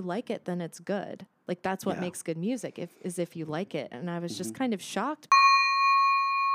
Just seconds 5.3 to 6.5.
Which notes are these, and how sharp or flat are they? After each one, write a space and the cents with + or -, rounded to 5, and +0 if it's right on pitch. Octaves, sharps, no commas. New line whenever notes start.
C#6 -15